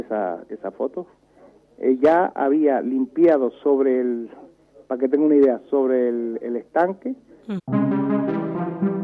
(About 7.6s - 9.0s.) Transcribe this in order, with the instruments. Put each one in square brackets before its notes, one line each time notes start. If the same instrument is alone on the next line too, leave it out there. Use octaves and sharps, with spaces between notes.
[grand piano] C3
[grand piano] C#3 [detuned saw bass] G#3
[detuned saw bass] G3
G#3
[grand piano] E3 [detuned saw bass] G3
[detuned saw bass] F3
G3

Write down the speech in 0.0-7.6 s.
esa, esa foto, eh, ya había limpiado sobre el, para que tenga una idea, sobre el, el estanque,